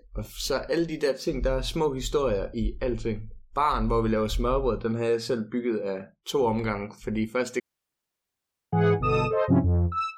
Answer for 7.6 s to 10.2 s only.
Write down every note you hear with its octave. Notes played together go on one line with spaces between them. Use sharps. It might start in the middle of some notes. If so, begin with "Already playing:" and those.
G#2 E3 G#4 F#5
G1 B2 A4 D#6 E7
A4 C5 D#5
G2 C3 F3 C4 C#4 E4
F2
E6